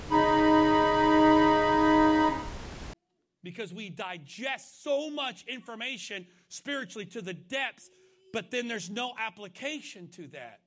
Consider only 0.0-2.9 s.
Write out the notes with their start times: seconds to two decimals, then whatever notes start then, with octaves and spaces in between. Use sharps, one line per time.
0.11 C#3 D#4 B5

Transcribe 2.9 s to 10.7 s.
because we digest so much information spiritually to the depths, but then there's no application to that.